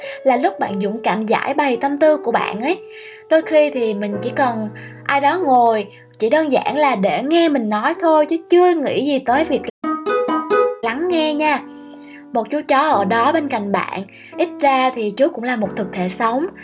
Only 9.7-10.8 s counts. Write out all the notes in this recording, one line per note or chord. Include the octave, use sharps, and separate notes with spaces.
D#4
G#4 B4
D#4 B5
G#4 B4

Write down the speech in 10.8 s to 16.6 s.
lắng nghe nha một chú chó ở đó bên cạnh bạn. Ít ra thì chú cũng là một thực thể sống,